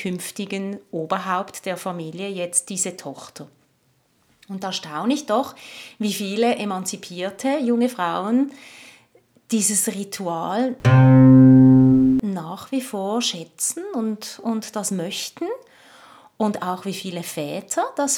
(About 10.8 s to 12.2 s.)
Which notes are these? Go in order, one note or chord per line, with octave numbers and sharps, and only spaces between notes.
C3